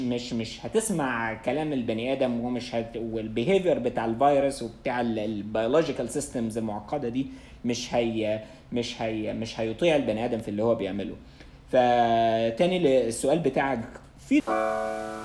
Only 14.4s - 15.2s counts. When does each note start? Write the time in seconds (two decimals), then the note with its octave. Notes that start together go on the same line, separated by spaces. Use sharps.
14.47 A2 E4 F#5 D6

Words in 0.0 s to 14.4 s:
مش مش هتسمع كلام البني آدم ومش هت وال behavior بتاع الفيروس وبتاع ال biological systems المعقدة دي مش هي مش هي مش هيطيع البني آدم في اللي هو بيعمله. فتاني للسؤال بتاعك في